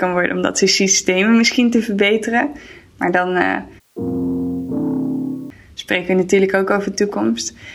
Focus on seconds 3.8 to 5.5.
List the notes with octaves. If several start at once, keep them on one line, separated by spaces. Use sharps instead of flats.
F2 C3 G3 A#3 F4
C3 E3 A3 D4